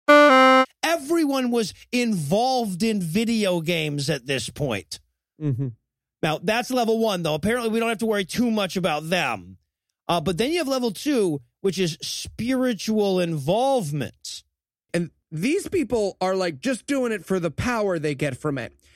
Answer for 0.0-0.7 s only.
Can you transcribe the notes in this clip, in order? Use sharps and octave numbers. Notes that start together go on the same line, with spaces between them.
D4
C4